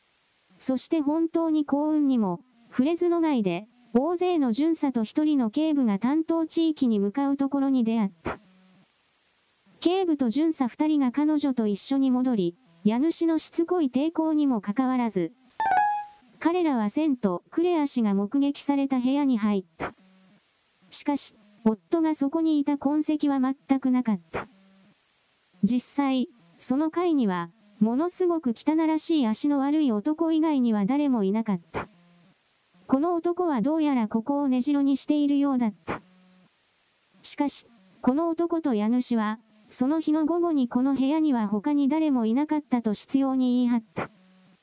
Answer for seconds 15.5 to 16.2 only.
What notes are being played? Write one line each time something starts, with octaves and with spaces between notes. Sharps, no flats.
A5
G5
F#5
G#5